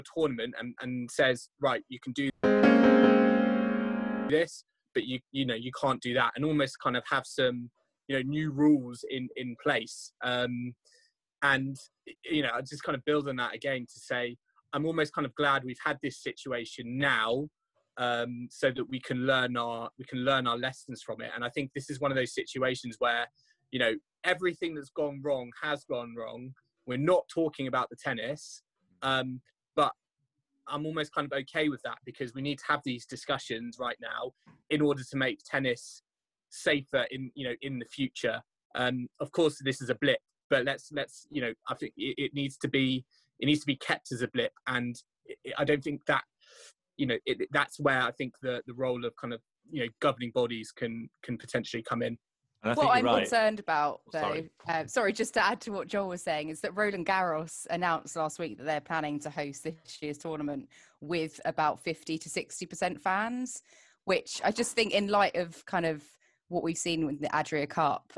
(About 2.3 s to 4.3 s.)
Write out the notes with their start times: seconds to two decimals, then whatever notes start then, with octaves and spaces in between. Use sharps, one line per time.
2.44 G#3 C4
2.63 A#3 C#4
2.83 G#3 C4
3.03 G#3 C4